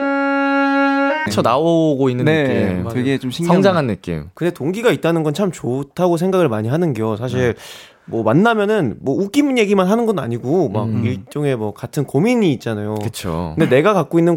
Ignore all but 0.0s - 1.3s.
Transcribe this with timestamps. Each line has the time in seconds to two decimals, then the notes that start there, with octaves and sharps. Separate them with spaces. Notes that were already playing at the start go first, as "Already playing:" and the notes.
Already playing: C#4
1.10 D#4